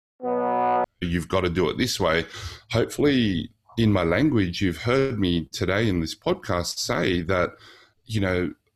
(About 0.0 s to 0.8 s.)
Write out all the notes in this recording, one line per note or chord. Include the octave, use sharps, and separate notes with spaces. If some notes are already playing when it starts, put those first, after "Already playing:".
B2 F#3 B3